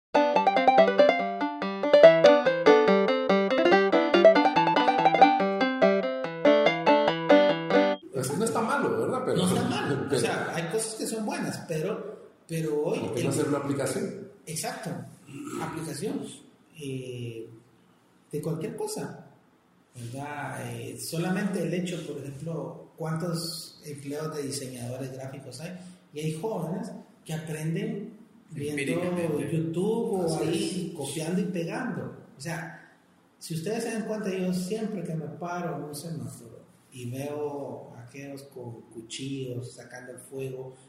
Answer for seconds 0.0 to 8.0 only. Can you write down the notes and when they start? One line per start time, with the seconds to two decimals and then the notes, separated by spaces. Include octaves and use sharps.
0.14 B3 D4 A5
0.35 G3 A5
0.47 G5
0.56 C4 F5
0.67 G5
0.78 G3 E5
0.87 B4
0.98 C4 D5
1.09 F5
1.19 G3
1.41 D4
1.62 G3
1.83 D4
1.93 D5
2.03 E3 E5
2.24 B3 D4 D5
2.45 E3 C5
2.66 B3 D4 A4
2.88 G3
3.08 C4
3.29 G3
3.50 C4
3.58 E4
3.65 F4
3.71 G3 G4
3.92 B3 D4 E4
4.13 G3 F4
4.25 E5
4.35 B3 D4 F5
4.45 G5
4.56 E3 A5
4.67 A5
4.76 D4 B5
4.80 B3
4.88 G5
4.98 E3 A5
5.05 G5
5.14 F5
5.18 B3 D4 G5
5.40 G3
5.61 C4
5.82 G3 E5
6.03 C4
6.24 E3
6.45 A3 D4
6.66 E3 F5
6.86 A3 D4 A5
7.08 E3 B5
7.29 G3 B3 D4
7.49 E3
7.70 G3 B3 D4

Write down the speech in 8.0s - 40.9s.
No está malo, ¿verdad? Pero, no está malo. o sea, hay cosas que son buenas, pero, pero hoy... ¿Por qué no hacer una aplicación? Exacto aplicación eh, de cualquier cosa. Eh, solamente el hecho, por ejemplo, cuántos empleos de diseñadores gráficos hay, y hay jóvenes que aprenden viendo YouTube o ahí copiando y pegando. O sea, si ustedes se dan cuenta, yo siempre que me paro en un semáforo y veo con cuchillos sacando el fuego